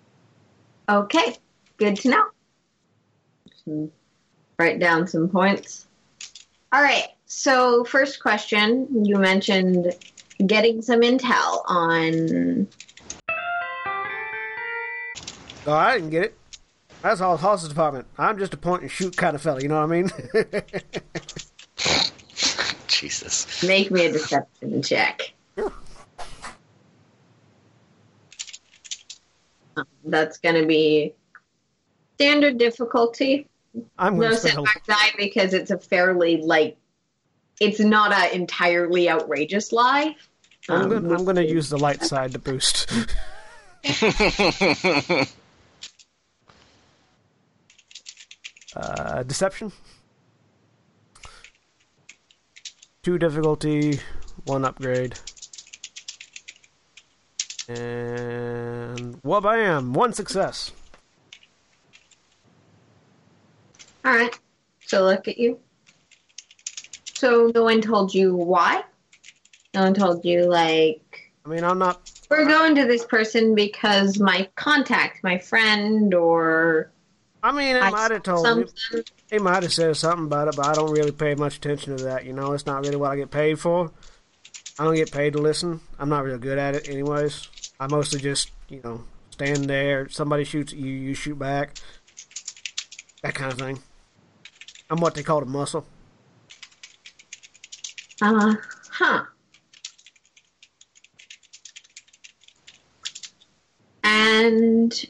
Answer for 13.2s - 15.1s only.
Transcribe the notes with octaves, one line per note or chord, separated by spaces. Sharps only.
E5
F5 G6
C5 B6
G4 G6
G#4
A4 D7
A4 G6
A#4 B6
C#7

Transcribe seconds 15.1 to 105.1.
Oh, I didn't get it. That's all Hoss's department. I'm just a point and shoot kind of fella, you know what I mean? Jesus. Make me a deception check. That's going to be standard difficulty. I'm No going to spend setback die because it's a fairly like it's not an entirely outrageous lie. I'm Um, I'm going to use the light side to boost. uh, deception. Two difficulty, one upgrade. And wabam! One success. All right. So look at you. So no one told you why. No one told you like I mean, I'm not. we're going to this person because my contact, my friend, or I mean, I might have told me. He might have said something about it, but I don't really pay much attention to that. You know, it's not really what I get paid for. I don't get paid to listen. I'm not real good at it, anyways. I mostly just, you know, stand there. Somebody shoots at you, you shoot back. That kind of thing. I'm what they call a muscle. Uh huh. And